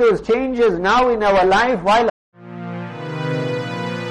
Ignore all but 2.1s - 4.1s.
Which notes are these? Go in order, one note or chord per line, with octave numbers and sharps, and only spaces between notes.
A#2 F3
C3 D#3 B4
A#2 F3 B4